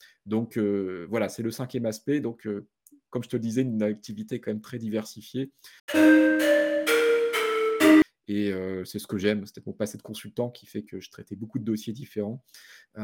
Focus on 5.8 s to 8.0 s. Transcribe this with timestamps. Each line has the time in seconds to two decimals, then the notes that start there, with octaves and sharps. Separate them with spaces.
5.89 D5
5.94 D#4 C5
6.40 D5
6.87 A#4
7.34 A4
7.80 D#4 G4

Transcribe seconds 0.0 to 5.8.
Donc euh, voilà, c'est le cinquième aspect. Donc, comme je te le disais, une activité quand même très diversifiée.